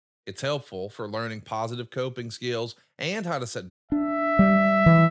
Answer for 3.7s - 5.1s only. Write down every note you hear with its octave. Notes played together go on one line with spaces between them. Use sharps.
D4 E5
G3
E3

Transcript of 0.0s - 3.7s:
It's helpful for learning positive coping skills and how to set